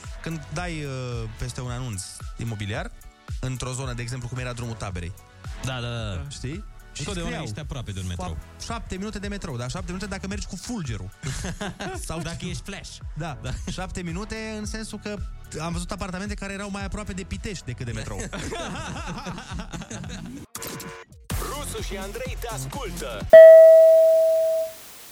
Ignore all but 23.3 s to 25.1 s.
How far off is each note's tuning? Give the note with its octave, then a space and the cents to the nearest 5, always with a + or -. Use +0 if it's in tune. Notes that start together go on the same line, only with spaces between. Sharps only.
E5 -30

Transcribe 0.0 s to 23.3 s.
când dai uh, peste un anunț imobiliar, într-o zonă, de exemplu, cum era drumul taberei. Da, da, da. Știi? Întotdeauna scriau, ești aproape de un metrou. "Fa- Șapte minute de metrou, da? Șapte minute dacă mergi cu fulgerul. Sau dacă ești flash. Da, da. șapte minute în sensul că am văzut apartamente care erau mai aproape de Pitești decât de metrou. Rusu și Andrei te ascultă.